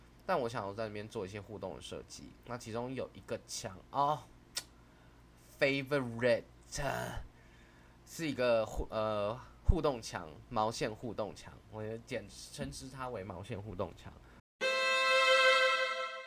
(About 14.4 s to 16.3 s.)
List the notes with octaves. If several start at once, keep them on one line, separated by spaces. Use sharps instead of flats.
C5 E5